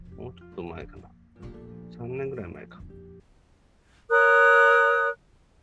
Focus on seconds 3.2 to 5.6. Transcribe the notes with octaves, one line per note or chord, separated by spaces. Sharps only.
A#4 C#5 D#6 F#6